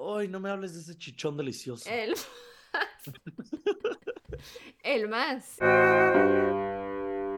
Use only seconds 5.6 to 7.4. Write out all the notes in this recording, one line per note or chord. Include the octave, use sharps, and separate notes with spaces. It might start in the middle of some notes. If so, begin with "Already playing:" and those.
Already playing: A1 A2 F#4 C5 D#5 G5
G2